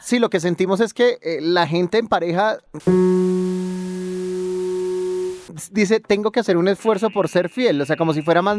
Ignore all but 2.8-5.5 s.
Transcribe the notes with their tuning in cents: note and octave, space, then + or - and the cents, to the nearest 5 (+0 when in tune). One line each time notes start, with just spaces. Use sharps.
F#3 -15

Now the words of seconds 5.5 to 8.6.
dice, tengo que hacer un esfuerzo por ser fiel, o sea, como si fuera más